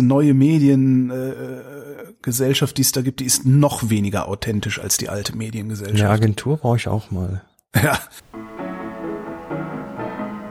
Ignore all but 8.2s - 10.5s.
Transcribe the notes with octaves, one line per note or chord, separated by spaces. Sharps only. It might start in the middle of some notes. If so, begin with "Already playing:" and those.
A2
F#3 C#4 E4
A2
E3 G#3
E2
D#3 F#3 C#4 E4
C#2
B2 F#3 A3 D#4
G#2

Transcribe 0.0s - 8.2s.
neue Mediengesellschaft, äh, die es da gibt, die ist noch weniger authentisch als die alte Mediengesellschaft. Eine Agentur brauche ich auch mal. Ja,